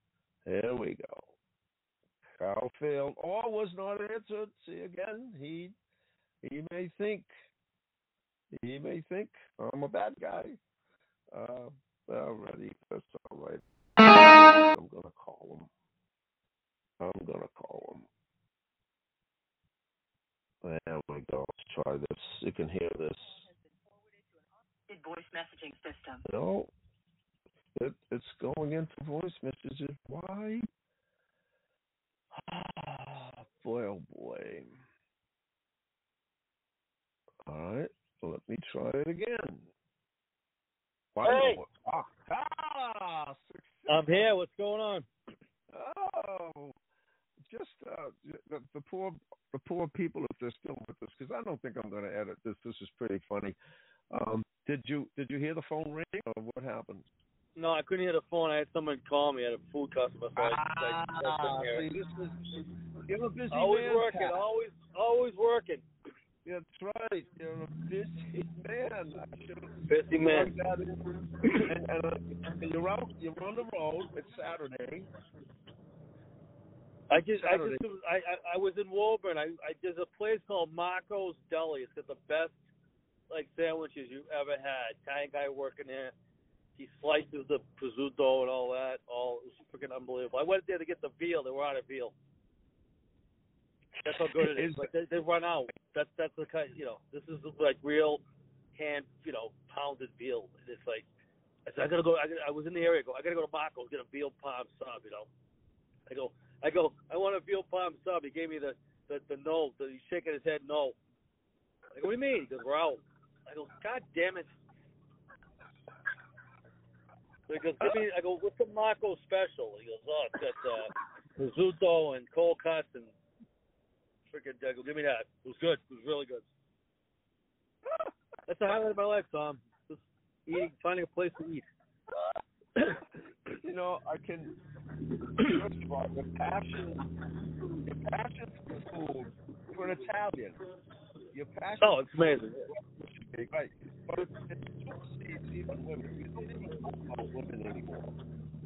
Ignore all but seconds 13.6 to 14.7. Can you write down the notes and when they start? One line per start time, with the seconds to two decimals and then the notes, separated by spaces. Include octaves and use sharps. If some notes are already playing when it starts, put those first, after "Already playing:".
13.99 A3
14.07 G#4
14.16 D#4